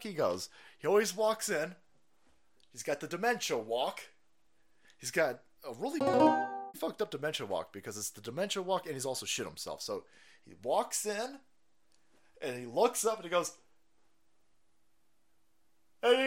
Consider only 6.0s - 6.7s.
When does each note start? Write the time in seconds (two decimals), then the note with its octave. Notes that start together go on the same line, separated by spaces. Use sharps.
6.01 C#4
6.07 F#4
6.13 B3
6.20 D#4
6.26 G4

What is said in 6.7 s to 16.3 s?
fucked up dementia walk because it's the dementia walk and he's also shit himself. So he walks in and he looks up and he goes, Hey,